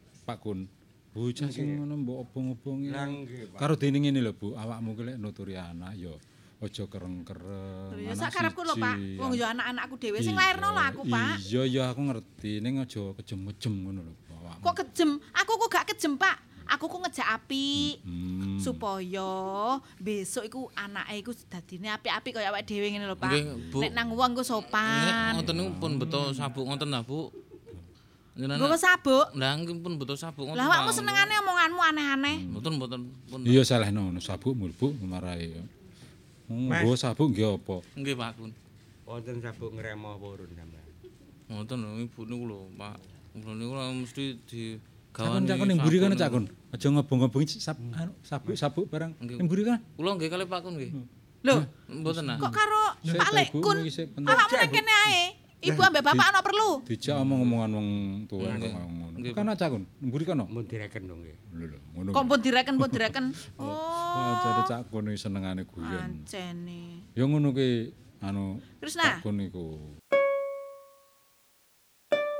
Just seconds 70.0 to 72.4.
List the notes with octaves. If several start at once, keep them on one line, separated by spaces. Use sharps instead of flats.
C#5
D5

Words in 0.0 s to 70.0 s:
Pak Kun. Bocah sing ngono mbok obong-obongi. Nggih, Pak. Karo dene ngene lho, Bu, awakmu ki lek nuturi anak ya aja kereng-kereng. Ya sak karepku lho, Pak. Wong ya. anak-anakku dhewe sing Iya, lairno lho aku, Pak. Iya, ya aku ngerti, ning aja kejem-kejem ngono lho, awakmu. Kok kejem? Aku kok gak kejem, Pak. Aku kok ngejak api. Hmm. supaya besok iku anake iku dadine apik-apik kaya awake dhewe ngene lho, Pak. Nggih, Bu. Nek nang wong ku sopan. ngoten niku pun beto sabuk ngoten lah, Bu. Nggo sabuk. Lah nggih pun beto sabuk ngoten. Lah awakmu Pak. senengane omonganmu aneh-aneh. Mboten mboten pun. Iya salah ngono, sabuk mulbu marahi. Hmm, Mas. nggo sabuk nggih apa? Nggih, Pak Kun. Wonten sabuk ngremo purun sampean. Ngoten lho ibu niku lho, Pak. Kula niku mesti di Cakun cakun ning mburi kana cakun. Aja ngobong-ngobongi sab, anu, sabuk-sabuk barang ning mburi kana. Kula nggih kali Pak Kun nggih. Lho, Mboten nah. kok karo Pak Lek kun awakmu nek kene ae. Ibu ambek bapak ana perlu. Dijak omong-omongan wong tuwa kok ngono. Nggih, Kana cakun, mburi kana. Mun direken dong nggih. Lho lho, ngono. Kok pun direken pun direken. Oh, jare cakun iki senengane guyon. ancene. Ya ngono ki anu Krisna, cakun niku.